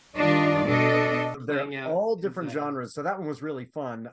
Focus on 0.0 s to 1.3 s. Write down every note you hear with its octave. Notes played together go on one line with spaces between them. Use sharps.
D#3 G3 D4 F4 D5 D#5
B2 D4 A4 D#5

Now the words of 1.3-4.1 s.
so playing out? All different inside? genres. So that one was really fun.